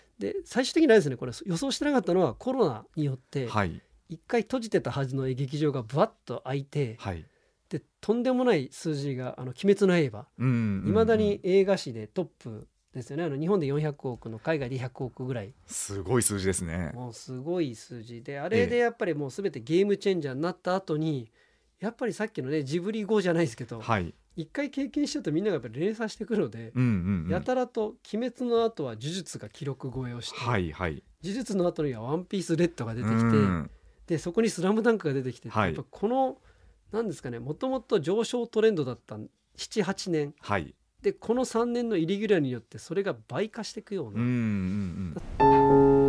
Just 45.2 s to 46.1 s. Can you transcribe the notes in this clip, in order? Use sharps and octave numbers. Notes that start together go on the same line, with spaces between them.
C#3 A5
C#3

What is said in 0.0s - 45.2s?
で最終的にはですねこれ予想してなかったのはコロナによって一回閉じてたはずの劇場がバッと開いてはい。でとんでもない数字が「あの鬼滅の刃」うんいまだに映画史でトップですよね。あの日本で400億の海外で100億ぐらい。すごい数字ですね。もうすごい数字であれでやっぱりもう全てゲームチェンジャーになった後にやっぱりさっきのねジブリ語じゃないですけどはい一回経験しちゃうとみんながやっぱり連鎖してくるので、うんうんうん。やたらと「鬼滅」の後は呪術が記録超えをして、はいはい。呪術の後には「ワンピースレッドが出てきて、うん。でそこに「スラムダンクが出てきて、はい。やっぱこの何ですかねもともと上昇トレンドだった 78年。はい。でこの3年のイレギュラーによってそれが倍化していくような、うんうんうん。